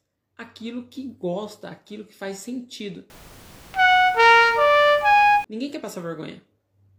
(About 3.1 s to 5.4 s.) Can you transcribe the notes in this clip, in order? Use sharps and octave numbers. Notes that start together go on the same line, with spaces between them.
F#5
A#4
D5
G#5